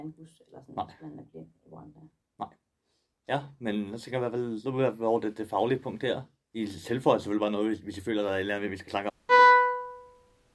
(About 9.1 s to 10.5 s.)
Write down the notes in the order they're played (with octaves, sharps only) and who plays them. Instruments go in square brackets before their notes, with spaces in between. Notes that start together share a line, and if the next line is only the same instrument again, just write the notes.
[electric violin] B4